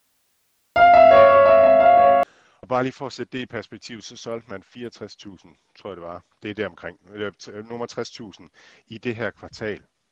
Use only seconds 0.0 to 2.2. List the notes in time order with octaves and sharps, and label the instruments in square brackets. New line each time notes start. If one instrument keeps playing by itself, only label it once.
[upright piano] F5
E5
C#5
C#5
E5
E5
F5
C#5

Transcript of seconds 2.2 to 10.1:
Og bare lige for at sætte det i perspektiv, så solgte man 64.000, tror jeg det var. Det er der omkring. Nummer 60.000 i det her kvartal.